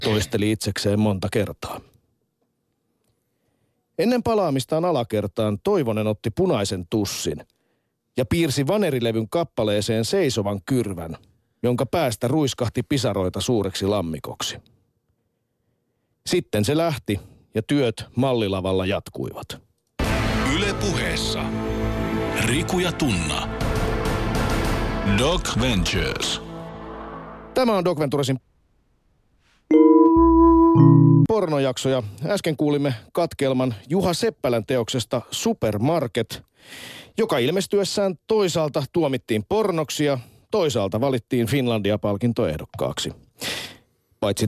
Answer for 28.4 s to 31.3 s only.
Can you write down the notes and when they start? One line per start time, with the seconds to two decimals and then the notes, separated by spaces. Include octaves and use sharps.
29.71 D#4 E4 A#4
30.16 A#1
30.75 B2 D#3 C#4